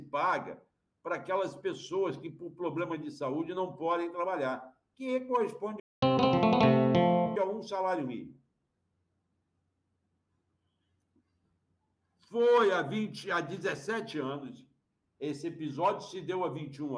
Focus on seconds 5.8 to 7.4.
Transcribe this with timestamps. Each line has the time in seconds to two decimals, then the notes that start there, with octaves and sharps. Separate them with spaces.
6.02 C3 C4
6.19 B3
6.23 C4
6.33 F3
6.43 A3
6.53 B3
6.61 C3 A3
6.95 F3